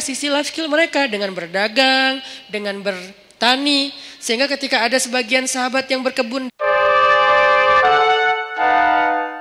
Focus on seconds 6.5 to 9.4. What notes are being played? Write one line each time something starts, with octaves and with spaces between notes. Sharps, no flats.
G#4 C5 D5
A4 F#5
D#4 B4 F5 F#5 A5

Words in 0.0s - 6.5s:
sisi life skill mereka dengan berdagang, dengan bertani. Sehingga ketika ada sebagian sahabat yang berkebun